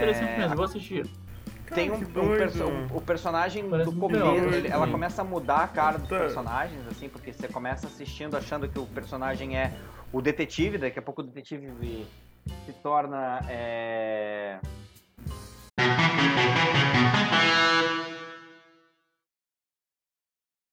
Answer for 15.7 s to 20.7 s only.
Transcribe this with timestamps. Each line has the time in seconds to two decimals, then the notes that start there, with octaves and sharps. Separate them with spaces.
15.79 B2
15.99 E3
16.18 C#3
16.37 B2
16.56 E3
16.75 C#3
16.94 B2
17.14 G#3
17.32 E3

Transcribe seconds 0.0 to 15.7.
interessante mesmo, vou assistir. Tem um, um perso- o personagem Parece do começo, legal. ele- ela começa a mudar a cara dos personagens, assim, porque você começa assistindo achando que o personagem é o detetive, daqui a pouco o detetive se torna é,